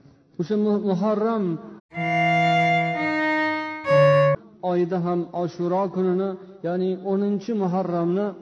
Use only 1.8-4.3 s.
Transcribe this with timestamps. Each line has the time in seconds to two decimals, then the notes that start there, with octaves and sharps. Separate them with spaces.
1.94 E3 F5
2.97 D#4
3.85 D3 C#5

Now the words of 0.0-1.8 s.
O'sha muharram